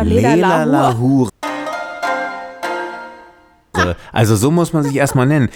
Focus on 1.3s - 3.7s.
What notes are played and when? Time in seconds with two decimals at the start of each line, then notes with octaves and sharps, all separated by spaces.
1.43 C3 G3 D4 D#5
1.66 D#5
1.73 F5
2.03 D3 G3 C4 F5
2.63 F3 A#3 D#4 F5